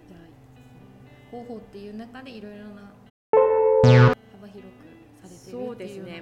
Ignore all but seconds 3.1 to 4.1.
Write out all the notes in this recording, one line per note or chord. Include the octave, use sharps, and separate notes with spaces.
A4 C5
B2